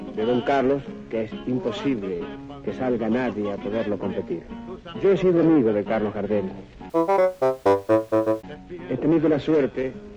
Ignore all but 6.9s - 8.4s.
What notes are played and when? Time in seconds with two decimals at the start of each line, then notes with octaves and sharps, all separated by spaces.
6.94 E3
7.08 G3
7.18 F#3
7.42 C3
7.66 G2
7.89 A2
8.12 A2
8.26 A2